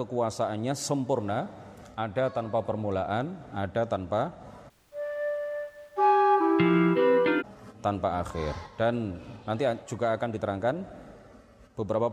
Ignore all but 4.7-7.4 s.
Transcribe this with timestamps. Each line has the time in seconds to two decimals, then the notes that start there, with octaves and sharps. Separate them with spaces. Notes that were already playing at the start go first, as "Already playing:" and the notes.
4.93 D5
5.98 G4 G#5
6.40 E4 G4
6.60 F3
6.97 C4 G4 B4
7.26 D4 D#4 F4